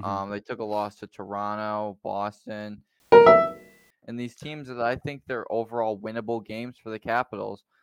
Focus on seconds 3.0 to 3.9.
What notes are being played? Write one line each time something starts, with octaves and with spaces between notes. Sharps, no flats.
A#4
E5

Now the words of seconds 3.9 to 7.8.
and these teams that I think they're overall winnable games for the Capitals.